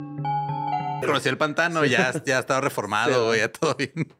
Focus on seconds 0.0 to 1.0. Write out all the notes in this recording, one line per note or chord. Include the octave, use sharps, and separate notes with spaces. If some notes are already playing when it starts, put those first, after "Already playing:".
Already playing: D3 D4
D3
G#5
D3 A5
G#5
F#5
D3